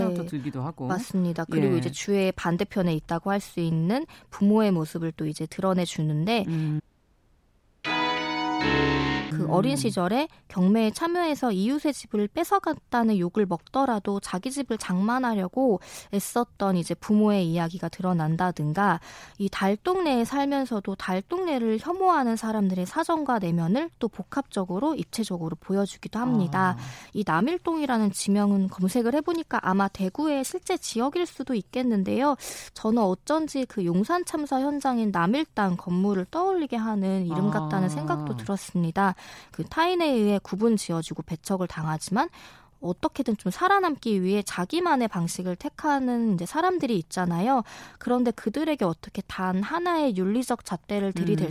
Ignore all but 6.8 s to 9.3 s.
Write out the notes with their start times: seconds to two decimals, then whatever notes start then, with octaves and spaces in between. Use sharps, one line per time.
7.85 E2 G#3 B3 D#4 B4
8.18 D#4 F#5
8.61 C#2 F#3 D4 F#4 A4 C5